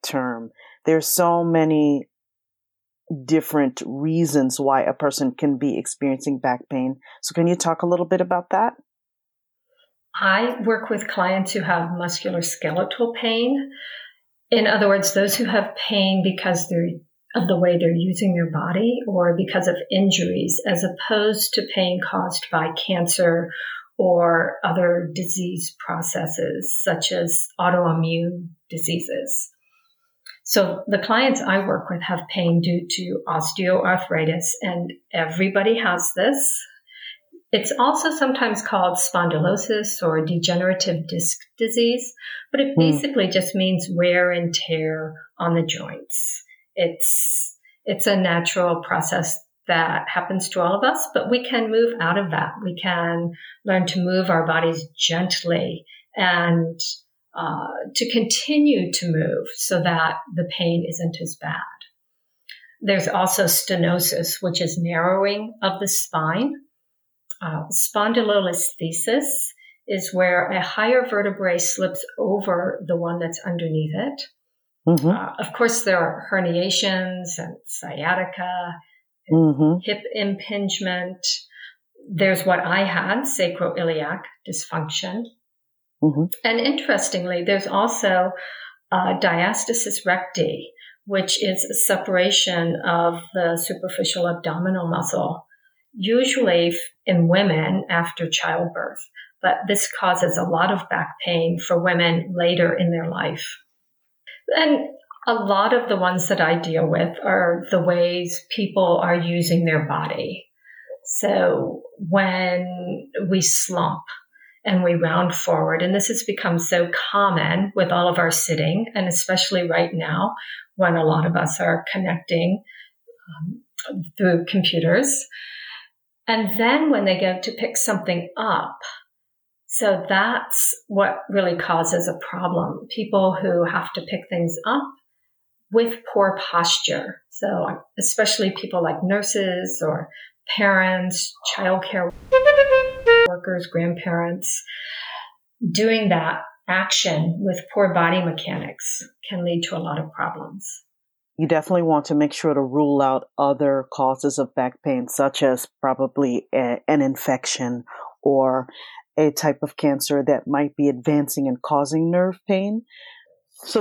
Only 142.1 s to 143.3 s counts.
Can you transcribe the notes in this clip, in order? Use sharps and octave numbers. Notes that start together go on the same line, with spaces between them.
C5
D5
C#5
C5
A#4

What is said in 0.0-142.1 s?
term. There's so many different reasons why a person can be experiencing back pain. So can you talk a little bit about that? I work with clients who have musculoskeletal pain. In other words, those who have pain because of the way they're using their body or because of injuries, as opposed to pain caused by cancer or other disease processes such as autoimmune diseases. So the clients I work with have pain due to osteoarthritis and everybody has this. It's also sometimes called spondylosis or degenerative disc disease, but it hmm. basically just means wear and tear on the joints. It's, it's a natural process that happens to all of us, but we can move out of that. We can learn to move our bodies gently and uh, to continue to move so that the pain isn't as bad. There's also stenosis, which is narrowing of the spine. Uh, spondylolisthesis is where a higher vertebrae slips over the one that's underneath it. Mm-hmm. Uh, of course, there are herniations and sciatica, mm-hmm. hip impingement. There's what I had, sacroiliac dysfunction. Mm-hmm. And interestingly, there's also uh, diastasis recti, which is a separation of the superficial abdominal muscle, usually in women after childbirth. But this causes a lot of back pain for women later in their life. And a lot of the ones that I deal with are the ways people are using their body. So when we slump and we round forward, and this has become so common with all of our sitting, and especially right now when a lot of us are connecting um, through computers. And then when they go to pick something up, so that's what really causes a problem. People who have to pick things up with poor posture. So especially people like nurses or parents, childcare